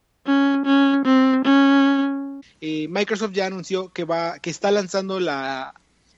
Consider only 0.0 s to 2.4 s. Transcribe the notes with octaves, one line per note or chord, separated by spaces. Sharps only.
C#4
C#4
C4
C#4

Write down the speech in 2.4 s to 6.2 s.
eh, Microsoft ya anunció que va que está lanzando la